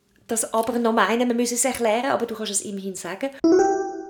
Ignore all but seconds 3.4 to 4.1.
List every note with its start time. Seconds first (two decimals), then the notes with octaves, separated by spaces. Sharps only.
3.44 E4
3.52 F#4
3.59 G4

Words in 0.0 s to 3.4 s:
das aber noch meinen, man müsse es erklären, aber du kannst es immerhin sagen.